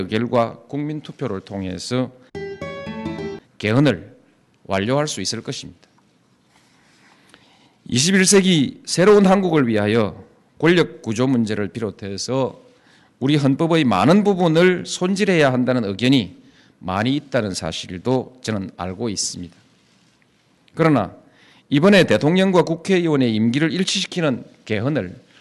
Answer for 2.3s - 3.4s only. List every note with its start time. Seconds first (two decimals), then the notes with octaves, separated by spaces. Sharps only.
2.35 G4
2.61 C#5
2.86 A3
3.05 E4
3.18 G4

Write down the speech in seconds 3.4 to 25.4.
개헌을 완료할 수 있을 것입니다. 21세기 새로운 한국을 위하여 권력 구조 문제를 비롯해서 우리 헌법의 많은 부분을 손질해야 한다는 의견이 많이 있다는 사실도 저는 알고 있습니다. 그러나 이번에 대통령과 국회의원의 임기를 일치시키는 개헌을